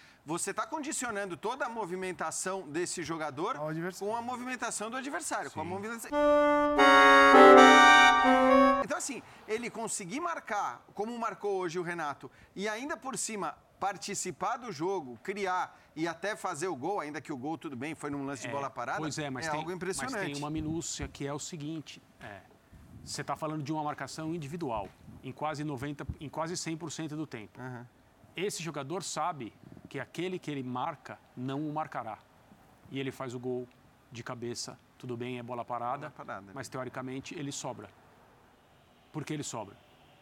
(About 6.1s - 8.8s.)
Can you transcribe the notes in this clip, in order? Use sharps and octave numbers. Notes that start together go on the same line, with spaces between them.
D4
C#4 G#4 F#5 A#5
C4 D4 G4 A4
F#5 G5 A#5 D6
C4
C#5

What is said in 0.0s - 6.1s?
você está condicionando toda a movimentação desse jogador com a movimentação do adversário. Com a movimentação...